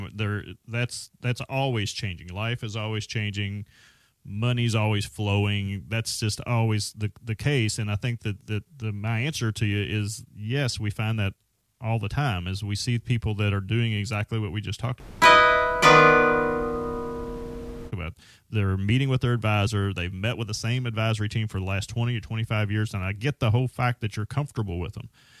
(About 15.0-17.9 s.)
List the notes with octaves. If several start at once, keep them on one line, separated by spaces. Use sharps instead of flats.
E4 B4 D#5
D#3 B3 F4 B4 D5